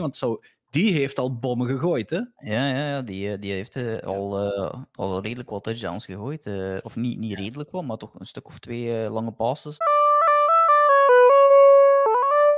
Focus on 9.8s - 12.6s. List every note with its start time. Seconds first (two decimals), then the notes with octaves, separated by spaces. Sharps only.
9.81 E5
9.87 D5
10.21 E5
10.27 D5
10.48 E5
10.68 D5
10.89 C#5
11.09 B4
11.29 C#5
11.50 C#5
12.06 A4
12.14 B4
12.23 C#5
12.31 D5